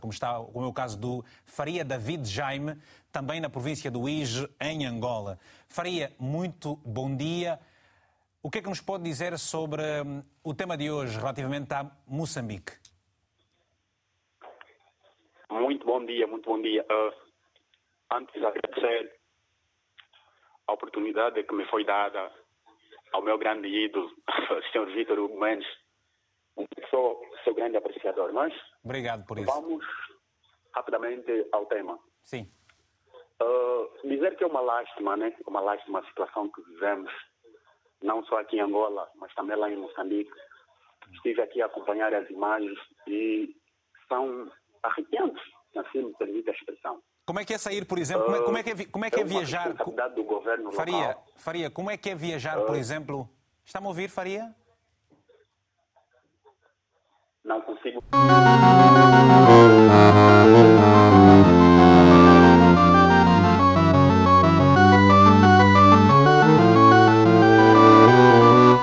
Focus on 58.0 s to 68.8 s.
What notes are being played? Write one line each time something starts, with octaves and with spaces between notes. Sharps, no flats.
C3 C#4
F#4
A#3
F#3
C#4
F#4
A#3
F#3
A#2 C4
F4
A2
A3
G#2
F3
G#2 C4
F4
A2 A3
A#2
A2 F3
G#2 A3
C4
G2 F#3
D#3
F2 A3
C4
F#3
D#3
D4
G4
A#3
F3
F2 D4
G4
A#3
F3
G2
F#2 A3
C#4
E3
C#3
A3
C#4
E3
C#3
G2 F#4
B4
D4
A3
F#4
B4
D4
A3
C#3 C#4
D3 F#4
D#3 A3
A2 F3
C#4
F#4
A3
F3
G4
B3
D4
B3
B2 G4
B3
A#2
D4
B2 B3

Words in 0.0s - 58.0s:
como está como é o caso do Faria David Jaime, também na província do Ige, em Angola. Faria, muito bom dia. O que é que nos pode dizer sobre hum, o tema de hoje relativamente a Moçambique? Muito bom dia, muito bom dia. Uh, antes de agradecer a oportunidade que me foi dada ao meu grande ídolo, Sr. Vítor Hugo Mendes, sou seu grande apreciador. Mas Obrigado por isso. Vamos rapidamente ao tema. Sim. Uh, dizer que é uma lástima, né? Uma lástima a situação que vivemos, não só aqui em Angola, mas também lá em Moçambique. Estive aqui a acompanhar as imagens e são arrepiantes, assim me permite a expressão. Como é que é sair, por exemplo, como é, como é que é, como é, que é, é viajar? do governo Faria, local. Faria, como é que é viajar, por exemplo? Está-me a ouvir, Faria? Não consigo